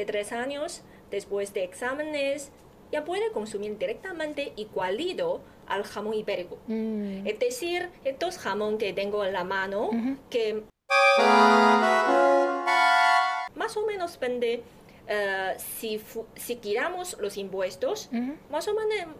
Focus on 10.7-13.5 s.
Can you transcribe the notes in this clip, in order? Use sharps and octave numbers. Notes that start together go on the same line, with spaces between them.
C#5 G5 D6 D#6
A3 B3 G#4 B4 F5 A#5
F#4 B4 E5
C#4 F4
F5 F#5 A5 B5 C#6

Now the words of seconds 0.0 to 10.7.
tres años, después de exámenes, ya puede consumir directamente igualito al jamón ibérico. Mm, Es decir, estos jamón que tengo en la mano, que